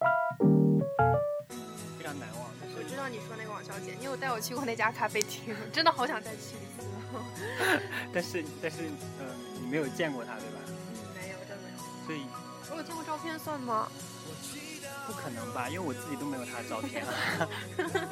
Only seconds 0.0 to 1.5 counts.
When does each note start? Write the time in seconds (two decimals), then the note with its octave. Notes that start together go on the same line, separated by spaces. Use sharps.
0.01 E5 F5 B5 F6
0.40 D#3 G3 A#3 C#4 G4 A#4
0.81 C#5
0.99 F2 B2 A4 F5 G#5 F6
1.14 D5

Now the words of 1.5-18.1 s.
非常难忘。我知道你说那个王小姐，你有带我去过那家咖啡厅，真的好想再去一次。但是但是，嗯，你没有见过她，对吧？嗯，没有，真没有。所以，我有见过照片，算吗？不可能吧，因为我自己都没有她的照片啊。